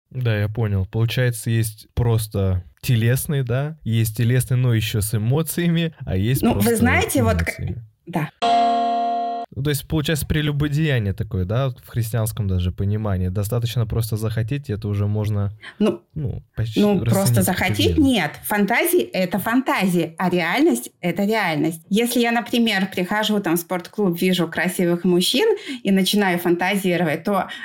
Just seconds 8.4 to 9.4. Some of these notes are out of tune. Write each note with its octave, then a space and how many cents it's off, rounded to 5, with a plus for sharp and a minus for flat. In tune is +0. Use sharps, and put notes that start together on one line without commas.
A#3 +0 C#4 -45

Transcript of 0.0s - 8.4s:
Да, я понял. Получается, есть просто телесный, да, есть телесный, но еще с эмоциями, а есть ну, просто вы знаете, эмоции. вот да.